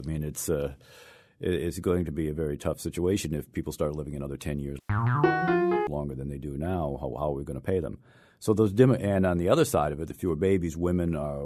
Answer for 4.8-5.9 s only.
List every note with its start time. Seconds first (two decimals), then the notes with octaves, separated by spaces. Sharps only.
4.89 G#2
4.98 A#2
5.06 B2
5.15 D3
5.24 D#3 F#4
5.41 F3
5.48 F4
5.60 F#3
5.71 G#4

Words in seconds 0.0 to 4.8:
I mean, it's uh, it's going to be a very tough situation if people start living another ten years